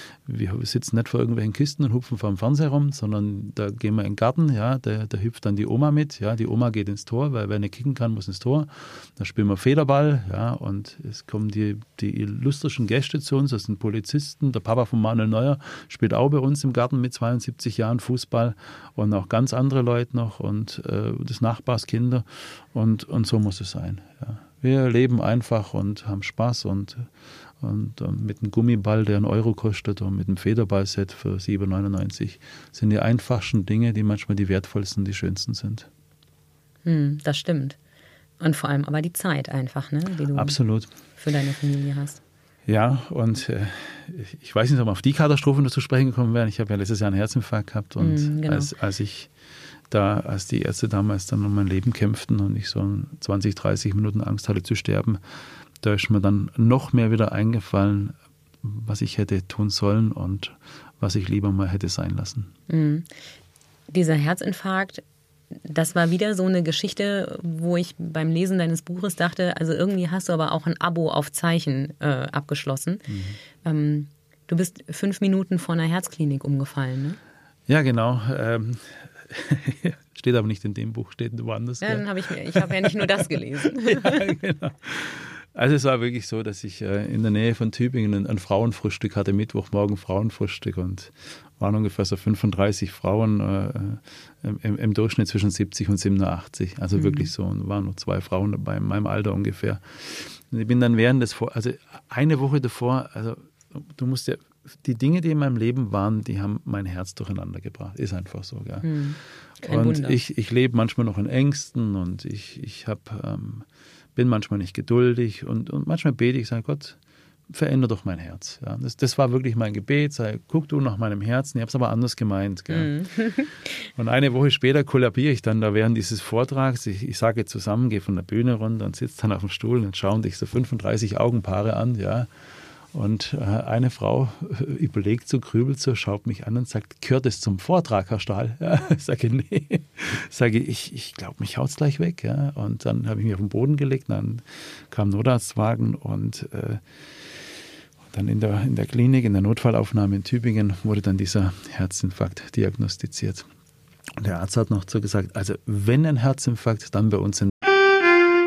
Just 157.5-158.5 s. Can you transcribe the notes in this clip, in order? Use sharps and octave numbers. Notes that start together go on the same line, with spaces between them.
G4
F4